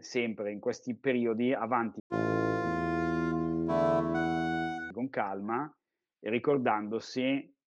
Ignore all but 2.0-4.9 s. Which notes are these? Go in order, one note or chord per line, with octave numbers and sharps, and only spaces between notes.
A1 F4
E2
D3 A3 E4
F#5